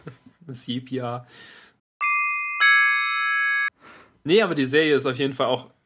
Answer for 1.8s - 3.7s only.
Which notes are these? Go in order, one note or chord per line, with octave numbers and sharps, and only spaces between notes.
D6 C7 D#7
E6 G#6 C#7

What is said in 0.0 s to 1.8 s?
Sepia.